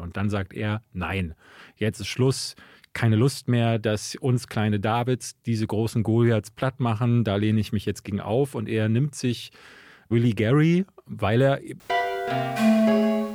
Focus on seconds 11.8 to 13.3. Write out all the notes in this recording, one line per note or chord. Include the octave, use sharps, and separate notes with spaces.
G4 B4 F5
C3 A#3
A3
G#4 C#5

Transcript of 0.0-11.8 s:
Und dann sagt er, nein, jetzt ist Schluss keine Lust mehr, dass uns kleine Davids diese großen Goliaths platt machen. Da lehne ich mich jetzt gegen auf. Und er nimmt sich Willie Gary, weil er